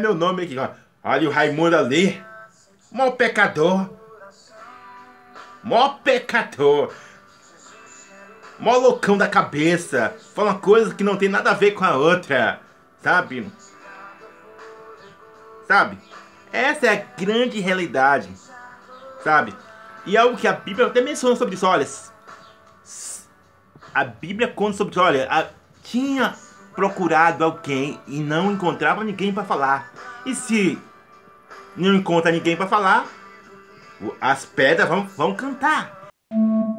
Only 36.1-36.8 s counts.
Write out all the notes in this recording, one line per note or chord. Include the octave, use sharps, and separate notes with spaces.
A3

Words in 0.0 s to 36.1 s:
meu nome aqui, ó. Olha o Raimundo ali. Mó pecador. Mó pecador. Mó loucão da cabeça. Fala uma coisa que não tem nada a ver com a outra. Sabe? Sabe? Essa é a grande realidade, sabe? E algo que a Bíblia até menciona sobre isso, olha. A Bíblia conta sobre isso, olha, a, tinha procurado alguém e não encontrava ninguém para falar. E se não encontra ninguém para falar, as pedras vão, vão cantar.